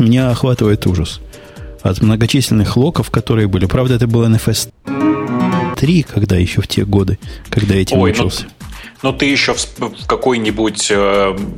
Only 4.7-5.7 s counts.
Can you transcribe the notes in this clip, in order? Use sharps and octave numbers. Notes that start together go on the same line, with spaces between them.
C#3 C#4
D#4
B2 A#3
F#3
F3